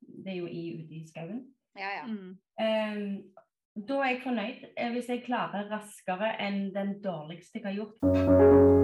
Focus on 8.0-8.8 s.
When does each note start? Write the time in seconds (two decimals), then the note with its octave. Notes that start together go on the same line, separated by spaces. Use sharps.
8.02 F#2
8.27 F#2
8.39 G#4
8.51 F#2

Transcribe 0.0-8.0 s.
det er jo i, ute i skauen. Ja, ja. Mm. Um, da er jeg fornøyd eh, hvis jeg klarer raskere enn den dårligste jeg har gjort.